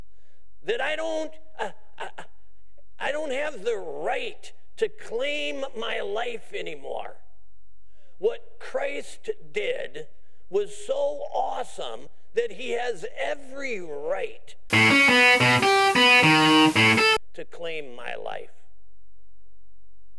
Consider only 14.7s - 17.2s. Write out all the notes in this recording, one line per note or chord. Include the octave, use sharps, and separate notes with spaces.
A2
C#4
B3
B2
G4
B3
D#3
A2
A4